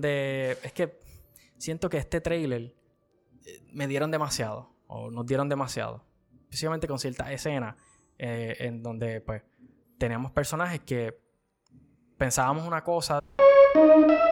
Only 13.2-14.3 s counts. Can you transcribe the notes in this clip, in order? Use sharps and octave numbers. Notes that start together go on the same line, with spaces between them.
C#5
D#4
E5